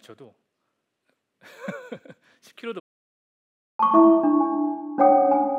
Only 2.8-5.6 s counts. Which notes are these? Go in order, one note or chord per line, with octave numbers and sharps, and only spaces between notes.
A5 C#6
E4 E5 C#6
D4
G#5
C#4 D4 C#5 F#5 G5 D#6
G#5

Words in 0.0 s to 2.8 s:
쳐도 10km도